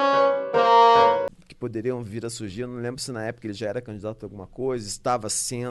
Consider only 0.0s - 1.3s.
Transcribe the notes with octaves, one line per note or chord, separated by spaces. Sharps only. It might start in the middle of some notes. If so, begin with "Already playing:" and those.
Already playing: C#4 C5 D5
B4 C#5
A#3 A#4 C5
B4 C#5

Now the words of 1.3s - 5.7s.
que poderiam vir a surgir. Eu não lembro se na época ele já era candidato a alguma coisa, estava sendo.